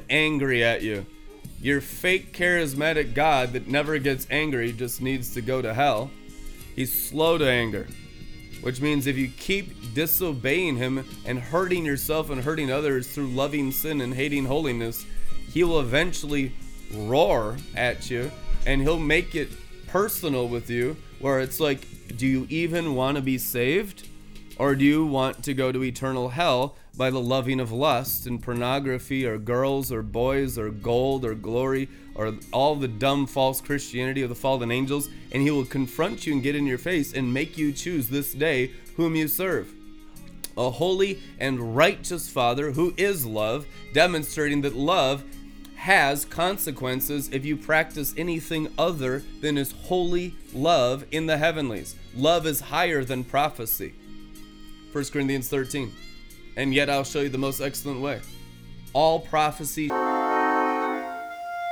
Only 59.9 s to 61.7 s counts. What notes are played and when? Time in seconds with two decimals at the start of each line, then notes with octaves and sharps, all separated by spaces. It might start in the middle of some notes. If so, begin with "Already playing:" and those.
Already playing: C4 D#4 F#4 A4
60.05 F5
60.30 D#5
60.55 D#5
60.67 G5
60.80 F#5
60.93 F5
61.30 F5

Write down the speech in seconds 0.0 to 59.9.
angry at you. Your fake charismatic God that never gets angry just needs to go to hell. He's slow to anger, which means if you keep disobeying Him and hurting yourself and hurting others through loving sin and hating holiness, He will eventually roar at you and He'll make it personal with you where it's like, do you even want to be saved? Or do you want to go to eternal hell by the loving of lust and pornography or girls or boys or gold or glory or all the dumb false Christianity of the fallen angels? And he will confront you and get in your face and make you choose this day whom you serve. A holy and righteous Father who is love, demonstrating that love has consequences if you practice anything other than his holy love in the heavenlies. Love is higher than prophecy. 1 Corinthians 13. And yet I'll show you the most excellent way. All prophecy